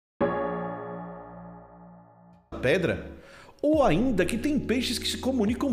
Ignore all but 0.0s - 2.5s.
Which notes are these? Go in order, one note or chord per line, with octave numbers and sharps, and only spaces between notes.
A#1 G#4 C#5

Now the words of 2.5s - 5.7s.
Pedra? Ou ainda que tem peixes que se comunicam